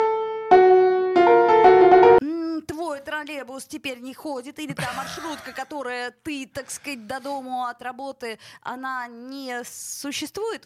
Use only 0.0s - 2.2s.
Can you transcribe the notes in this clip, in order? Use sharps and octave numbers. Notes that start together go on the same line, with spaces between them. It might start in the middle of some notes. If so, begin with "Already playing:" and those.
Already playing: A4
F#4
F4
A#4
A4
F#4
F4
F#4
A#4